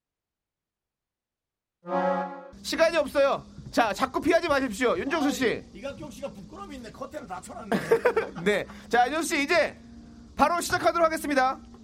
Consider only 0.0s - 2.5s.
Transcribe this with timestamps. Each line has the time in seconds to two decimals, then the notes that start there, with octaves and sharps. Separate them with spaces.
1.85 F3
1.89 F#3
1.92 C#4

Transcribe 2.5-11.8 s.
시간이 없어요. 자, 자꾸 피하지 마십시오. 윤정수 씨. 이각경 씨가 부끄러움이 있네. 커튼을 다 쳐놨네. 네. 자, 윤정수 씨, 이제 바로 시작하도록 하겠습니다.